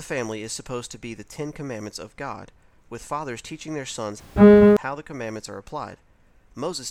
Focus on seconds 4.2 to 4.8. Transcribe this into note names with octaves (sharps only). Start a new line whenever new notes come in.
G#3